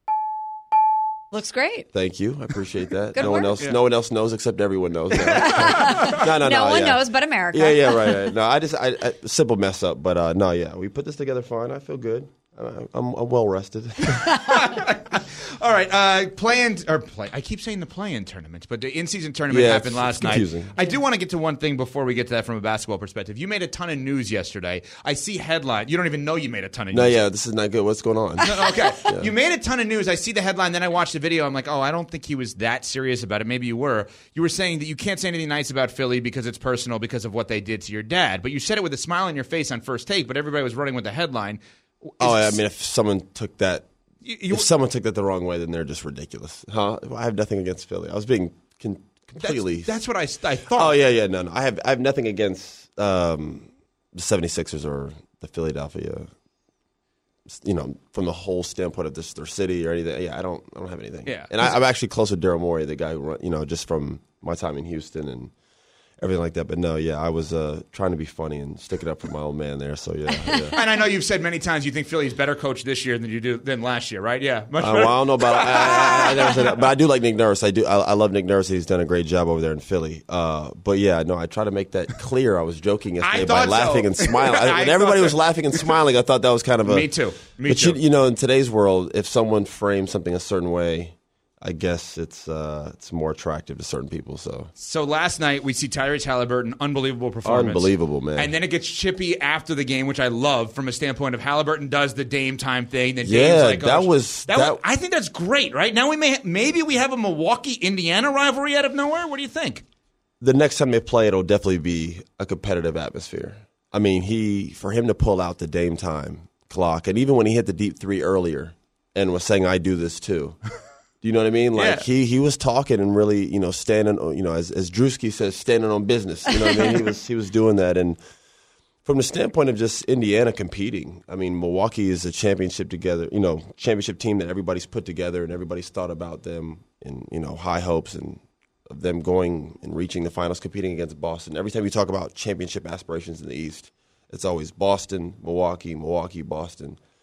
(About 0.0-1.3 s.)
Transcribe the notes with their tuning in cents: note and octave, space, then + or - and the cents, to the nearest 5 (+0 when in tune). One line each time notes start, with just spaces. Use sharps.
A5 -35
A5 -25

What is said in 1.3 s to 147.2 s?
Looks great. Thank you. I appreciate that. Good no one else. Yeah. No one else knows except everyone knows. Now. no, no, No no. one yeah. knows but America. Yeah, yeah, right. right. No, I just I, I simple mess up, but uh, no, yeah, we put this together fine. I feel good. I, I'm, I'm well rested. All right, uh, play-in or play. I keep saying the play-in tournament, but the in-season tournament Yeah, happened last night. I do want to get to one thing before we get to that from a basketball perspective. You made a ton of news yesterday. I see headline. You don't even know you made a ton of news. no, news. yeah, this is not good. What's going on? No, okay. You made a ton of news. I see the headline, then I watched the video. I'm like, oh, I don't think he was that serious about it. Maybe you were. You were saying that you can't say anything nice about Philly because it's personal because of what they did to your dad. But you said it with a smile on your face on first take, but everybody was running with the headline. Oh, I mean, if someone took that, You- you- if someone took that the wrong way, then they're just ridiculous, huh? I have nothing against Philly. I was being con- completely. That's, that's what I, I thought. oh yeah, yeah, no, no. I have I have nothing against um, the 76ers or the Philadelphia. You know, from the whole standpoint of this their city or anything. Yeah, I don't I don't have anything. Yeah. and I, I'm actually close with Daryl Morey, the guy who run, you know just from my time in Houston and. Everything like that, but no, yeah, I was uh, trying to be funny and stick it up for my old man there. So yeah, yeah. And I know you've said many times you think Philly's better coach this year than you do than last year, right? Yeah, much Uh, well, I don't know about. I, I, I never said that, but I do like Nick Nurse. I do. I, I love Nick Nurse. He's done a great job over there in Philly. Uh, but yeah, no, I try to make that clear. I was joking yesterday by thought so. laughing and smiling. I, I when everybody was laughing and smiling, I thought that was kind of a. Me too. Me but too. You, you know, in today's world, if someone frames something a certain way, I guess it's uh, it's more attractive to certain people. So So last night we see Tyrese Halliburton, unbelievable performance, Unbelievable, man. And then it gets chippy after the game, which I love from a standpoint of Halliburton does the Dame time thing. Then Yeah, like, that oh, was- that, that- was- I think that's great. Right now we may maybe we have a Milwaukee Indiana rivalry out of nowhere. What do you think? the next time they play, it'll definitely be a competitive atmosphere. I mean, he for him to pull out the Dame time clock, and even when he hit the deep three earlier and was saying, "I do this too." do you know what I mean? Like Yeah. he he was talking and really, you know, standing, you know, as as Drewski says, standing on business. You know what I mean? He was he was doing that, and from the standpoint of just Indiana competing, I mean, Milwaukee is a championship together, you know, championship team that everybody's put together and everybody's thought about them and, you know, high hopes and of them going and reaching the finals, competing against Boston. Every time you talk about championship aspirations in the East, it's always Boston, Milwaukee, Milwaukee, Boston.